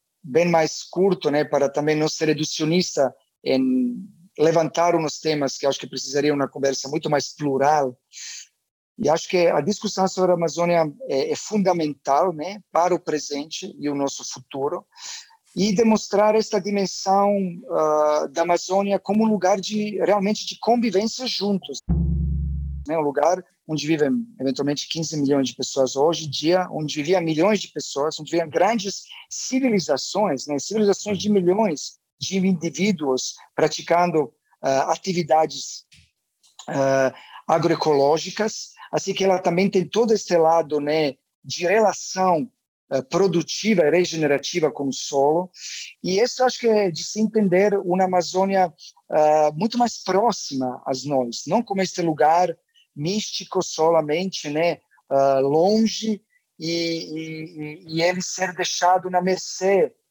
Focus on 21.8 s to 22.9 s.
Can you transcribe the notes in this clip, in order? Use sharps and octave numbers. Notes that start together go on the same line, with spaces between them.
C#2 E3 F3